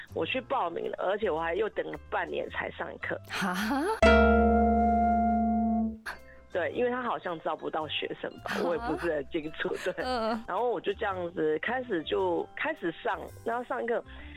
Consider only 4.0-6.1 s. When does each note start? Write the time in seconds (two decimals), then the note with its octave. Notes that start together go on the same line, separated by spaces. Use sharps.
4.02 C#2 A3 A#4 E5 F5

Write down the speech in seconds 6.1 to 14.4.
对，因为他好像招不到学生吧，我也不是很清楚。对，嗯，然后我就这样子开始就开始上，然后上课，